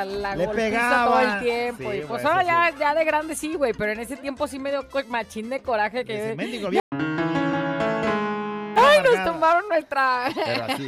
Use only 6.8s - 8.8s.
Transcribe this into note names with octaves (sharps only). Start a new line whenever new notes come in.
C#3
D#3
E3
C#4
C#4
A3
A3
G#3